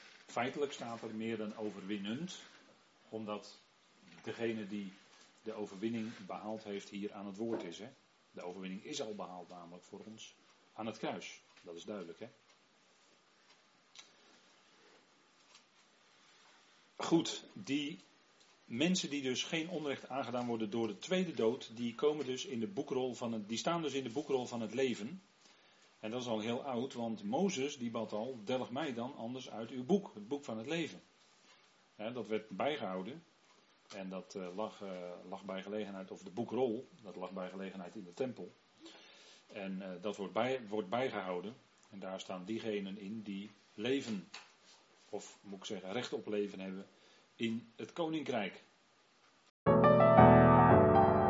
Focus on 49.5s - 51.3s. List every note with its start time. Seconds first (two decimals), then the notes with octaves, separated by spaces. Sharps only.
49.66 E1 E2 B2 A3 C#5
49.84 D5
50.00 E5
50.17 E1 E2 B2 A3 F#5
50.58 F#5
50.69 G1 G2 F#3 A3 E5
50.95 G5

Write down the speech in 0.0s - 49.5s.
feitelijk staat er meer dan overwinnend. Omdat degene die de overwinning behaald heeft hier aan het woord is. De overwinning is al behaald namelijk voor ons aan het kruis. Dat is duidelijk hè. Goed, die mensen die dus geen onrecht aangedaan worden door de tweede dood, die komen dus in de boekrol van het, die staan dus in de boekrol van het leven. En dat is al heel oud, want Mozes die bad al, delg mij dan anders uit uw boek, het boek van het leven. dat werd bijgehouden. En dat uh, lag, uh, lag, bij gelegenheid, of de boekrol, dat lag bij gelegenheid in de tempel. En uh, dat wordt, bij, wordt bijgehouden. En daar staan diegenen in die leven, of moet ik zeggen, recht op leven hebben in het koninkrijk.